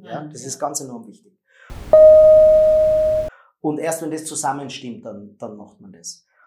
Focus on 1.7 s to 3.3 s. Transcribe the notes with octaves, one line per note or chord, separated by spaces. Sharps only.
D#5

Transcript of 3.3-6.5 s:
Und erst wenn das zusammenstimmt, dann, dann macht man das.